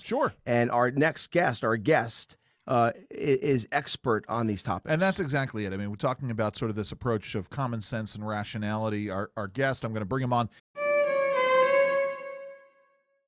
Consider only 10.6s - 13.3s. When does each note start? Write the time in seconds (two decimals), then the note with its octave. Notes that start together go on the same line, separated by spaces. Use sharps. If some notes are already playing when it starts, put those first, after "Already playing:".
10.77 D5
11.07 C#5
11.36 C5
11.65 C#5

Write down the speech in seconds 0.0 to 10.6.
Sure. And our next guest, our guest, uh, is expert on these topics. And that's exactly it. I mean, we're talking about sort of this approach of common sense and rationality. Our, our guest, I'm going to bring him on.